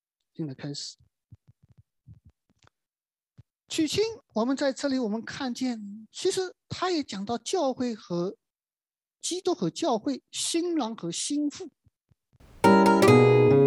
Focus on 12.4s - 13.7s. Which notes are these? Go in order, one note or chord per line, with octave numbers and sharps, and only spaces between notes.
G3 C#4 E4 A#4
A#4
G4
B2 A#3 D#4 G#4
C#3